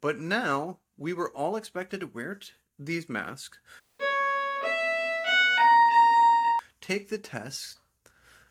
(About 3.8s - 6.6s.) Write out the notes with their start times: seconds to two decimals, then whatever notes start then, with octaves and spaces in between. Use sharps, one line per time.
4.00 C#5
4.63 E5
5.26 F#5
5.57 A#5
5.89 A#5